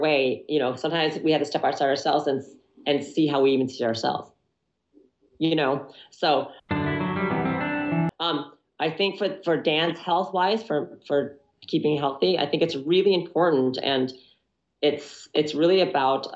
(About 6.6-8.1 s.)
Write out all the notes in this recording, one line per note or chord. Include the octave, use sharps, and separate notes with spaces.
F#2 D3 D4
E4
F#3
G3
C2 C3 E3 B3
C4
D4
E3